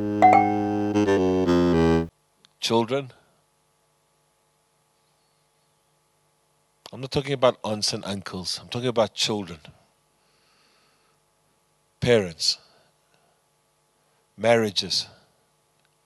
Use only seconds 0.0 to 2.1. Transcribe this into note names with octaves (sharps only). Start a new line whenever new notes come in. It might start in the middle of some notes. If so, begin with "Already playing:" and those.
Already playing: G#2
F#5
G5
G#2
G2
F#2
F2
E2